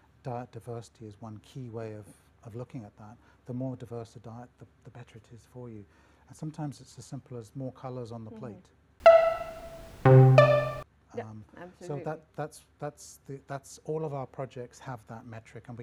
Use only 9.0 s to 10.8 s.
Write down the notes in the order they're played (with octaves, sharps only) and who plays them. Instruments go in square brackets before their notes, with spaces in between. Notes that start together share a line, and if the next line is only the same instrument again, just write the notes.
[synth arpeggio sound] E5
C3
D5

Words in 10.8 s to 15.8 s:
Yeah, Um, absolutely. So that, that's, that's, the, that's all of our projects have that metric and we